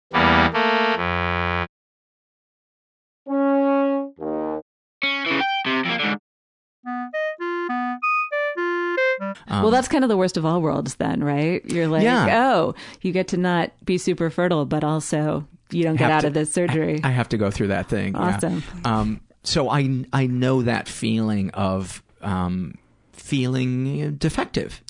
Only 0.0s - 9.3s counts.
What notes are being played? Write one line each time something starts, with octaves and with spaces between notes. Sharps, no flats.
E2 G3 A#3 B3
A3 A#3
F2
C#4
D#2
C#4
C#3 E3
G5
C3
F2 A#3
G#2 D3
B3
D#5
F4
B3
D#6
D5
F4
C5
G3